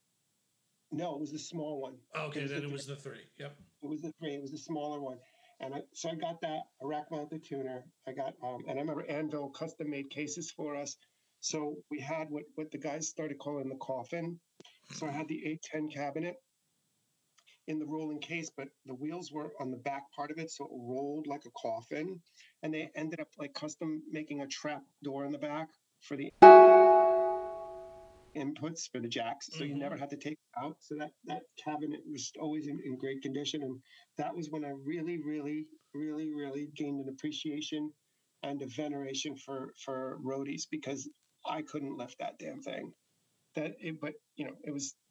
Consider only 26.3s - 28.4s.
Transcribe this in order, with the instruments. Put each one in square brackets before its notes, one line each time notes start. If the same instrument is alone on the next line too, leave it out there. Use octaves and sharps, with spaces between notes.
[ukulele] F#4 G#4 E5 G#5